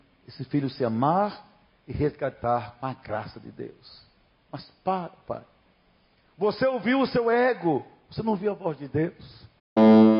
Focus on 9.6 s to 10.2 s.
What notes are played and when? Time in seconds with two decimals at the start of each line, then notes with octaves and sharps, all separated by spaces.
9.77 A2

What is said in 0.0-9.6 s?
esse filho se amar e resgatar com a graça de Deus. Mas para, pai. Você ouviu o seu ego Você não ouviu a voz de Deus?